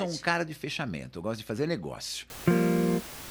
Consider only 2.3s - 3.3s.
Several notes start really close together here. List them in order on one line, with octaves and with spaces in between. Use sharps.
F3 A#3 G3